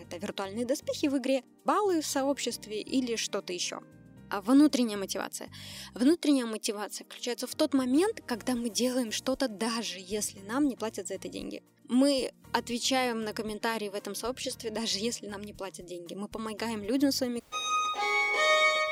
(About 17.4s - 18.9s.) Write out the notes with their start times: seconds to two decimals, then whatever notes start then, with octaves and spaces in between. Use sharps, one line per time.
17.52 D#6
17.96 G#4 C#6
18.33 D#5 C#6